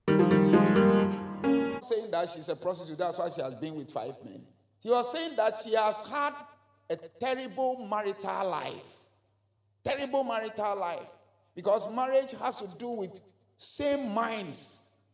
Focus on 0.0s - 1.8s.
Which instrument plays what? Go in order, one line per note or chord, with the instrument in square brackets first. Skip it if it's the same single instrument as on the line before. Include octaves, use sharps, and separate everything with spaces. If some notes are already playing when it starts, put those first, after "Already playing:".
[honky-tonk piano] D#3 G3
F3
D#3 G3
F3 G#3
G3 A#3
A#3 C#4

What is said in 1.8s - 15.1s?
saying that she's a prostitute, that's why she has been with five men. He was saying that she has had a terrible marital life. Terrible marital life. Because marriage has to do with same minds.